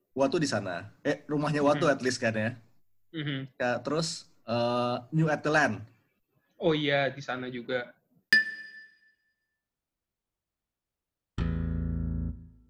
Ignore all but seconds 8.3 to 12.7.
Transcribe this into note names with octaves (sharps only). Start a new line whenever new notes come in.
A6
A1 E2